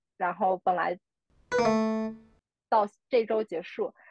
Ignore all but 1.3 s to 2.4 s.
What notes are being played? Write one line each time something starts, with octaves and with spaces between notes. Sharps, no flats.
B4
A#3
A3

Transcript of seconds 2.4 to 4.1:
到这周结束。